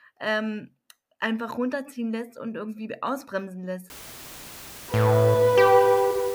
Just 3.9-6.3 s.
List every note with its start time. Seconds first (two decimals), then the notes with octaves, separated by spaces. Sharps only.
4.94 A2 B4
5.57 G4